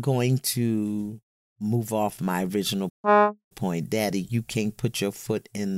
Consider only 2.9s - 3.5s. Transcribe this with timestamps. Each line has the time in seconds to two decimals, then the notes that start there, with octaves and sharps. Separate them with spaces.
3.06 G#3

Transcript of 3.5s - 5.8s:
point. Daddy, you can't put your foot in